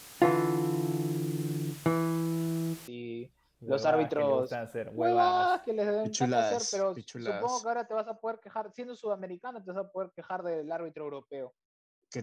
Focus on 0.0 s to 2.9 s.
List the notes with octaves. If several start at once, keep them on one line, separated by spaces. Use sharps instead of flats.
D3 E3 F4
E3